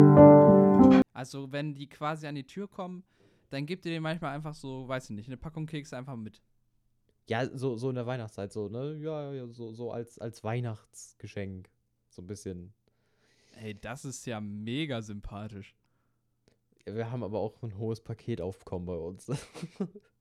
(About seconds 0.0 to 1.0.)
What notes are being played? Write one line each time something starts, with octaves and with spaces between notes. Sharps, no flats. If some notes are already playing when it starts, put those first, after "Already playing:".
Already playing: D3 G3
D4
G3
C4